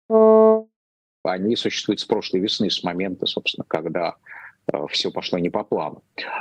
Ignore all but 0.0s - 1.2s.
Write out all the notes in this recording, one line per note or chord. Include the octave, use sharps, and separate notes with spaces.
A3